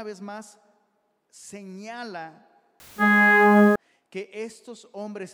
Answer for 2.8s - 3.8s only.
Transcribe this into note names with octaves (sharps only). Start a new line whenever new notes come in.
G#3 G#4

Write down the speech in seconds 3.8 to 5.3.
que estos hombres